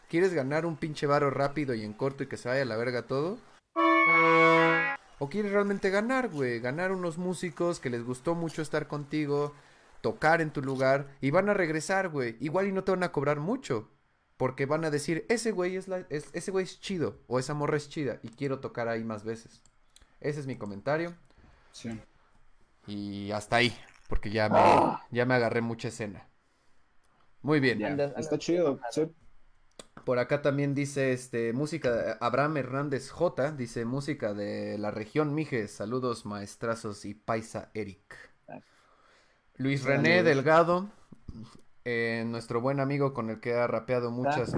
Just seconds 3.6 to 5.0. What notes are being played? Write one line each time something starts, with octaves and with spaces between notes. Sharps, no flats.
E4 D5 C#6
E3
G#3 C#4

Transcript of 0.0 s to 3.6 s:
¿Quieres ganar un pinche varo rápido y en corto y que se vaya a la verga todo?